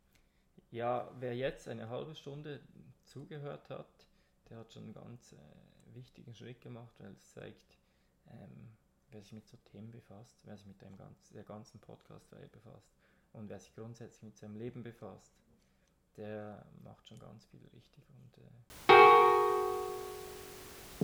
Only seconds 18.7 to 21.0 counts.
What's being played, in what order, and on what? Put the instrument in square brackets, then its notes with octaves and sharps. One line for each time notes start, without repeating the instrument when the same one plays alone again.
[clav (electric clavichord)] F#4 G#4 A#4 G5